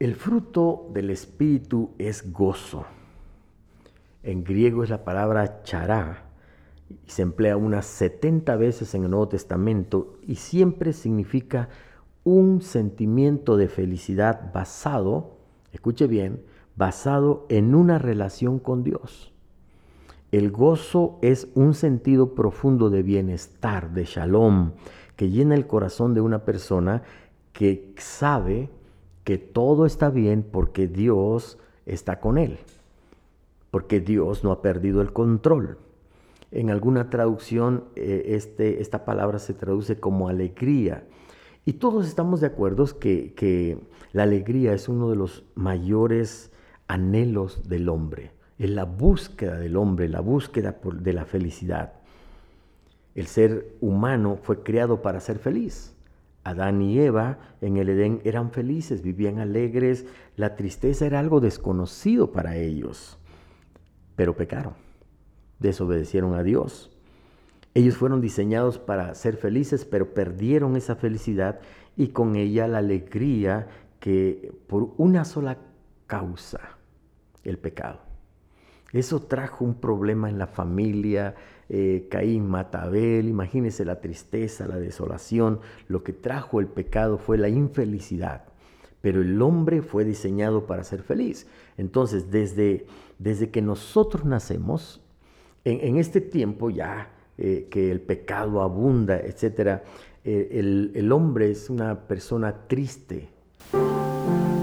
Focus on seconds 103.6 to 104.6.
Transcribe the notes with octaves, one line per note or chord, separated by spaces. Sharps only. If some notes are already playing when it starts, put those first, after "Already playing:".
D3 A3 C4 G4
D3 F3 A3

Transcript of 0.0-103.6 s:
El fruto del Espíritu es gozo. En griego es la palabra chará y se emplea unas 70 veces en el Nuevo Testamento y siempre significa un sentimiento de felicidad basado, escuche bien, basado en una relación con Dios. El gozo es un sentido profundo de bienestar, de shalom, que llena el corazón de una persona que sabe que todo está bien porque Dios está con él, porque Dios no ha perdido el control. En alguna traducción eh, este, esta palabra se traduce como alegría. Y todos estamos de acuerdo que, que la alegría es uno de los mayores anhelos del hombre. Es la búsqueda del hombre, la búsqueda de la felicidad. El ser humano fue creado para ser feliz. Adán y Eva en el Edén eran felices, vivían alegres, la tristeza era algo desconocido para ellos, pero pecaron, desobedecieron a Dios. Ellos fueron diseñados para ser felices, pero perdieron esa felicidad y con ella la alegría que por una sola causa, el pecado. Eso trajo un problema en la familia, eh, Caín mata a Abel, imagínense la tristeza, la desolación, lo que trajo el pecado fue la infelicidad, pero el hombre fue diseñado para ser feliz. Entonces, desde, desde que nosotros nacemos, en, este tiempo ya eh, que el pecado abunda, etc., eh, el, el hombre es una persona triste,